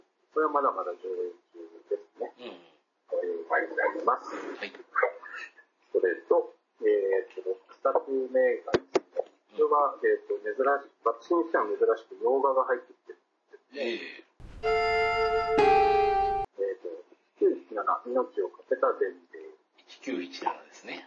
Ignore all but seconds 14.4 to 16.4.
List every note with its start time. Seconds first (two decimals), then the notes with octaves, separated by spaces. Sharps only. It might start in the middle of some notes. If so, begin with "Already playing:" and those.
14.63 A4 F5
15.59 G4 G#4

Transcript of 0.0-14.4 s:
これはまだまだ上映中ですね。うん。こういう場合になります。はい。それと、えっ、と、6作目がこ れは、えっ、と、珍しい、私にしては珍しく洋画が入ってきてるんえですね。